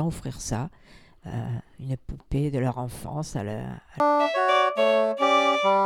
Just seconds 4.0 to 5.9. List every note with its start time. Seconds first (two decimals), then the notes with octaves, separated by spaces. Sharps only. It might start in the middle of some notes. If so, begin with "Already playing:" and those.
Already playing: D4
4.20 E5
4.34 F#4 C#5
4.48 D5
4.77 A3 C#5
5.20 C#4 G4 D5
5.64 G3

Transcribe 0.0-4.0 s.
offrir ça. euh, une poupée de leur enfance à leur, à